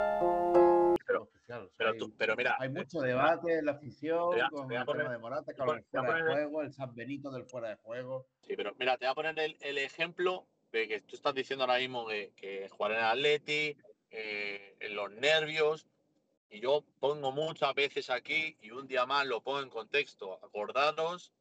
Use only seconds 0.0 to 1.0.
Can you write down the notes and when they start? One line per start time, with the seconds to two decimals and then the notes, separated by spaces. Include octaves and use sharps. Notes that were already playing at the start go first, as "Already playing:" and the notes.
Already playing: G#3 F5 A5
0.21 F3
0.54 F3 E5 G#5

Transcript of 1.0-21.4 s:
pero, especial. pero, mira, hay mucho debate en la afición con el tema de Morata, con el fuera de juego, el San Benito del fuera de juego. Sí, pero mira, te voy a poner el, ejemplo de que tú estás diciendo ahora mismo que, jugar en el Atleti, eh, en los nervios, y yo pongo muchas veces aquí, y un día más lo pongo en contexto, acordaros